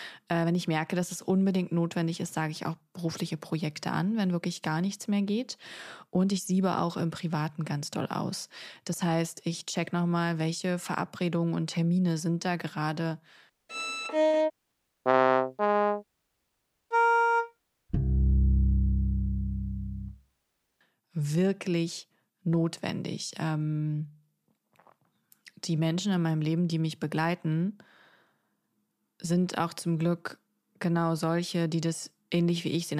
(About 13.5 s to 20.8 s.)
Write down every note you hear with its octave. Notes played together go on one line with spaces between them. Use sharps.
E6
D#4
C3
G#3
A#4
C2 G2